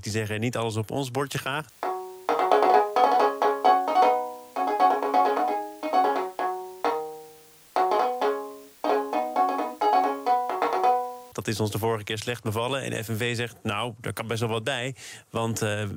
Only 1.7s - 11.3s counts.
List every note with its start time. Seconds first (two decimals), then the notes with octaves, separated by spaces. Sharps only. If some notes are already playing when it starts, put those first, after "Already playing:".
1.83 F#3
2.29 D#3
2.39 F#3
2.51 G#3 C#4
2.62 F#3
2.70 B3
2.74 G#3
2.96 B3
3.04 C#4
3.12 B3
3.19 G#3 C#4
3.42 G#3 C#4
3.65 C#4 F#4
3.88 D#4
3.95 F#4
4.02 B3 D#4
4.56 C#4 F#4
4.67 D#4 G#4
4.80 C#4 F#4
4.90 G#3 C#4
5.02 G#3 C#4
5.14 C#4 F#4
5.25 G#3 C#4
5.36 B3 D#4
5.48 D#4 G#4
5.83 D#4
5.93 C#4 F#4
6.04 G#3 C#4
6.16 F#3
6.39 F#3
6.84 D#3
7.76 F#3
7.91 G#3
7.99 B3
8.21 G#3 C#4
8.84 D#4
8.89 G#3 C#4
9.13 B3 D#4
9.36 C#4 F#4
9.49 C#4
9.58 B3 D#4
9.81 D#4 G#4
9.93 C#4 F#4
10.04 G#3 C#4
10.26 B3
10.49 F#3
10.62 D#3
10.73 F#3
10.83 B3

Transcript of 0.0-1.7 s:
die zeggen niet alles op ons bordje graag.